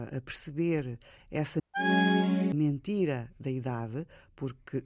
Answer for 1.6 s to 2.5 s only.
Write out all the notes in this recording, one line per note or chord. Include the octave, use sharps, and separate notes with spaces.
F#3 G#3 C#4 G#5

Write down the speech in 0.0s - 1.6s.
a perceber essa